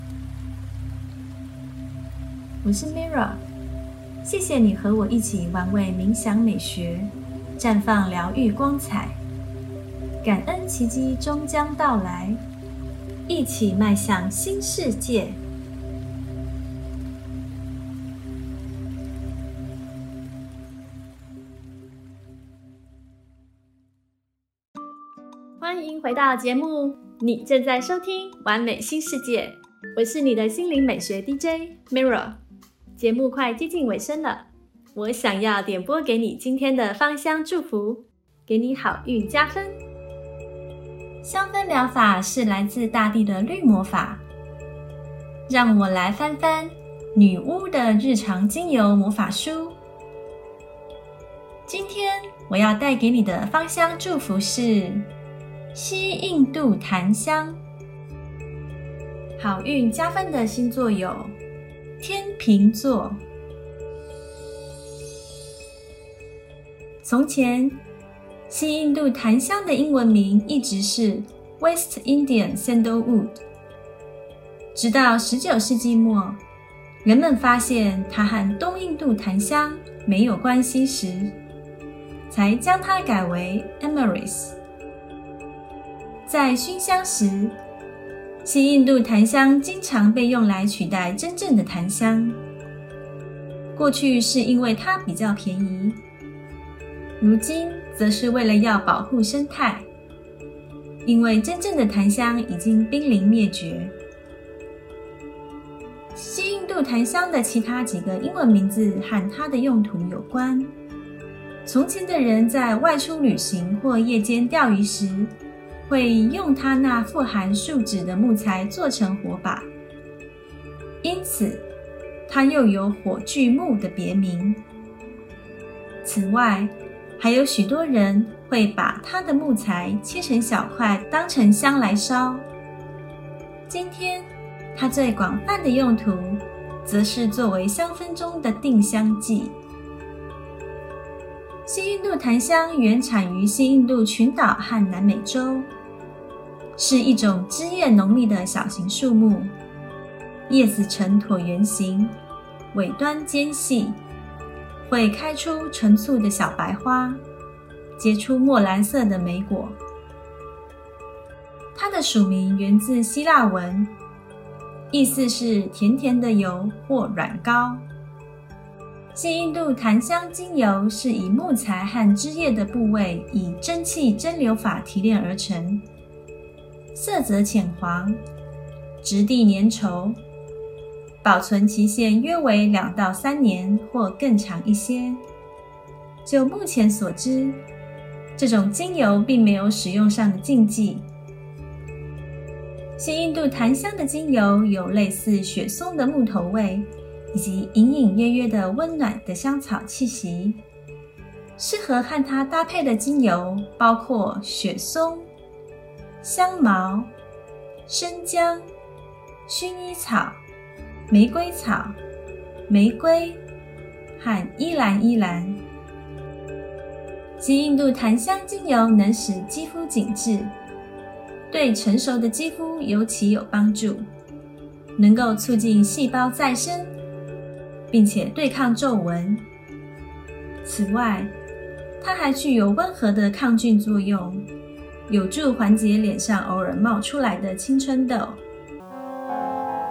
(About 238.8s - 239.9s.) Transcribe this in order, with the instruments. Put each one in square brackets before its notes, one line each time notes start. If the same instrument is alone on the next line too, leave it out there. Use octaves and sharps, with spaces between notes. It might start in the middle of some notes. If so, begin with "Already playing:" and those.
Already playing: [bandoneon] F#3
C4
[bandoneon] A3 [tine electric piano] F#5 G#5
[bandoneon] E3 [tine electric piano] G#5 A#5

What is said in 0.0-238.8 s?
我是 Mirra，谢谢你和我一起玩味冥想美学，绽放疗愈光彩，感恩奇迹终将到来，一起迈向新世界。欢迎回到节目，你正在收听《完美新世界》，我是你的心灵美学 DJ Mira。节目快接近尾声了，我想要点播给你今天的芳香祝福，给你好运加分。香氛疗法是来自大地的绿魔法，让我来翻翻女巫的日常精油魔法书。今天我要带给你的芳香祝福是西印度檀香，好运加分的星座有。天平座。从前，西印度檀香的英文名一直是 West Indian Sandalwood。直到十九世纪末，人们发现它和东印度檀香没有关系时，才将它改为 Amyris。在熏香时。西印度檀香经常被用来取代真正的檀香。过去是因为它比较便宜，如今则是为了要保护生态，因为真正的檀香已经濒临灭绝。西印度檀香的其他几个英文名字和它的用途有关。从前的人在外出旅行或夜间钓鱼时。会用它那富含树脂的木材做成火把，因此它又有火炬木的别名。此外，还有许多人会把它的木材切成小块当成香来烧。今天，它最广泛的用途则是作为香氛中的定香剂。新印度檀香原产于西印度群岛和南美洲。是一种枝叶浓密的小型树木，叶子呈椭圆形，尾端尖细，会开出纯簇的小白花，结出墨蓝色的莓果。它的属名源自希腊文，意思是甜甜的油或软膏。西印度檀香精油是以木材和枝叶的部位以蒸汽蒸馏法提炼而成。色泽浅黄，质地粘稠，保存期限约为两到三年或更长一些。就目前所知，这种精油并没有使用上的禁忌。新印度檀香的精油有类似雪松的木头味，以及隐隐约约的温暖的香草气息。适合和它搭配的精油包括雪松。香茅、生姜、薰衣草、玫瑰草、玫瑰和依兰依兰。及印度檀香精油能使肌肤紧致，对成熟的肌肤尤其有帮助，能够促进细胞再生，并且对抗皱纹。此外，它还具有温和的抗菌作用，有助缓解脸上偶尔冒出来的青春痘。